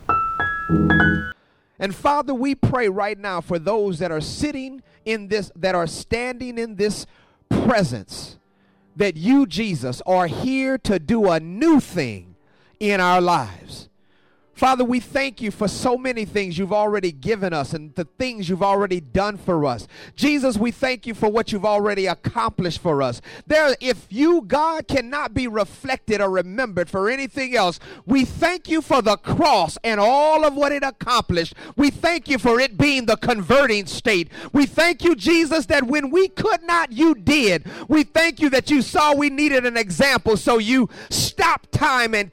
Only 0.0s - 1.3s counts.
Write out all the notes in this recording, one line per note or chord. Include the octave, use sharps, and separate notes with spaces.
E6
G#6
E2 D#3 G#3
G#6
F#6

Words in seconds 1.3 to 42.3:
And Father, we pray right now for those that are sitting in this, that are standing in this presence, that you, Jesus, are here to do a new thing in our lives. Father, we thank you for so many things you've already given us and the things you've already done for us. Jesus, we thank you for what you've already accomplished for us. There, if you, God, cannot be reflected or remembered for anything else, we thank you for the cross and all of what it accomplished. We thank you for it being the converting state. We thank you, Jesus, that when we could not, you did. We thank you that you saw we needed an example, so you stopped time and